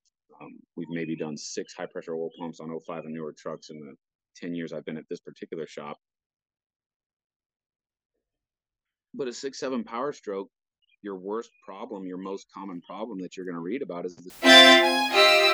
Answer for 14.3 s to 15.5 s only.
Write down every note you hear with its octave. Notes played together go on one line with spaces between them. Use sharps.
C4 F4 E5 G6 A6
G#5
F4 G4 D#5 E6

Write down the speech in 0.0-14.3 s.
Um, we've maybe done six high pressure oil pumps on 05 and newer trucks in the 10 years I've been at this particular shop. But a six seven power stroke, your worst problem, your most common problem that you're going to read about is the